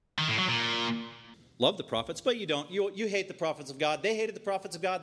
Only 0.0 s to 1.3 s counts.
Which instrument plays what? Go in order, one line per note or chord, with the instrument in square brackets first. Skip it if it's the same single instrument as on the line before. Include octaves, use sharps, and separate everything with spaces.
[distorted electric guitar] D#3
A2
F#3
A#2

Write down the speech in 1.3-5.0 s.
love the prophets, but you don't. You, you hate the prophets of God. They hated the prophets of God.